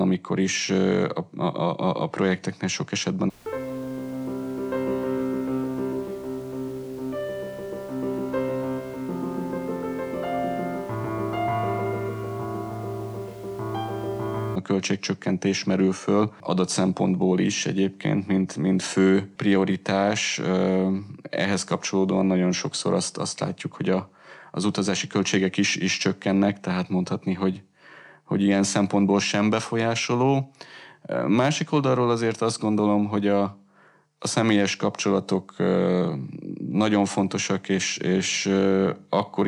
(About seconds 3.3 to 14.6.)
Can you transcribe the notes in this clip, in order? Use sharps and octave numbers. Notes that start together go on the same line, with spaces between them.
A4
C3 C5
C3
C3
G3
C3
G3
C3
G3
C3 C5
G3
C3
C3
G3
C3
C3
G3
G3
G3
C3
C3
C3
C3
C3
C3
C3 D5
G3
G3
G3
G3
C3
G3
G3
C3 C5
C3
C3
C3
C3
F3
F3
F3
F3 C5
F3 A4
C3 A4
C3 C5
F3 D5
F5
C3 D5
F3
F3
G3
A2
A2
G3
G3 F5
A2
G3
G3
G3
G3
G3
A2
G3
A2
G3
G3
G3
G3
G3
A2
G3 G5
G3
G3
A2
A2